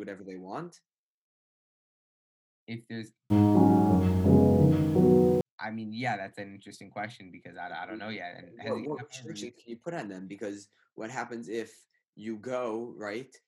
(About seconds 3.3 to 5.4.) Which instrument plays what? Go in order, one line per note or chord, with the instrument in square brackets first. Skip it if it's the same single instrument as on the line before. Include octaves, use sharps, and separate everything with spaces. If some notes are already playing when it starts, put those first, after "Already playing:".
Already playing: [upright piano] G#2
F#3 C#4 F#4
F#2
C#3 G#3 B3
D#3
F#3 B3 F#4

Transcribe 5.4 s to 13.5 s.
I mean, yeah, that's an interesting question because I, I don't know yet. And What, what NFL restrictions can you put on them? Because what happens if you go right?